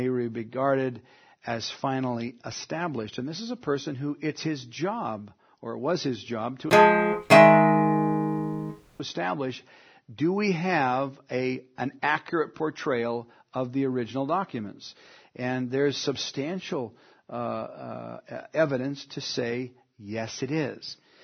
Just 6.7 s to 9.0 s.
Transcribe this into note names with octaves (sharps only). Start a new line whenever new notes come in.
F3 G#3
D#3 G#3 E5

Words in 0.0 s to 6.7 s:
be regarded as finally established. And this is a person who it's his job, or it was his job, to